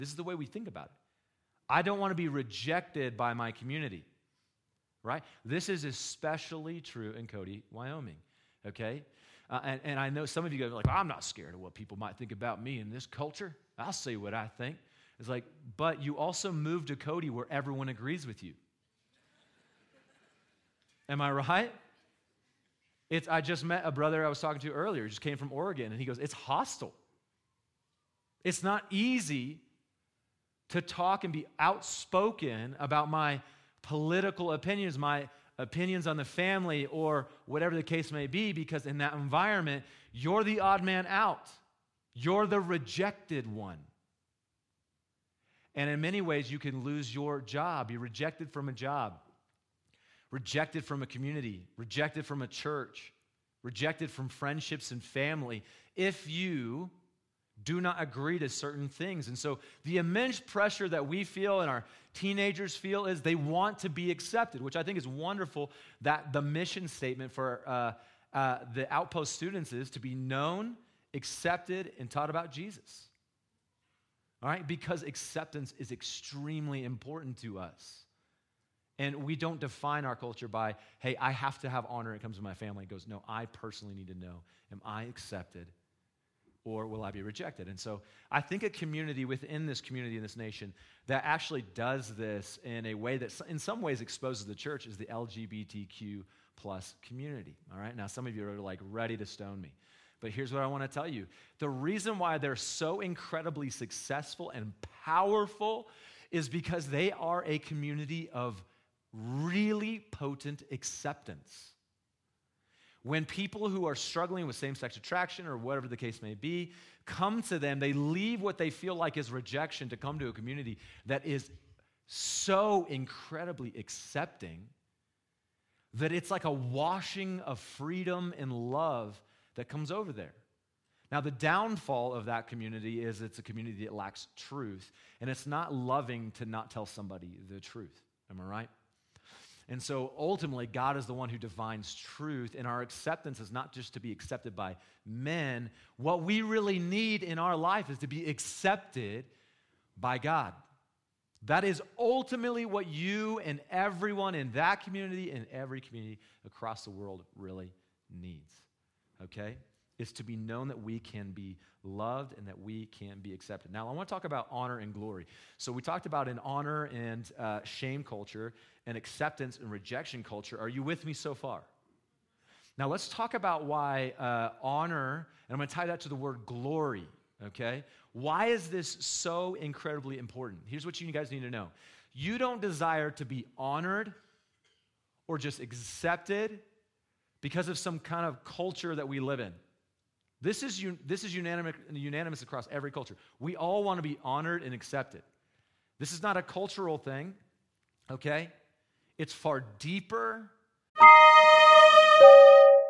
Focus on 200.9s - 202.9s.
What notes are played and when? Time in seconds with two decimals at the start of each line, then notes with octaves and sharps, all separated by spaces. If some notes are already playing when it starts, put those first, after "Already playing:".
201.00 D#5 A#5 D#6 C7
202.21 C#5 G5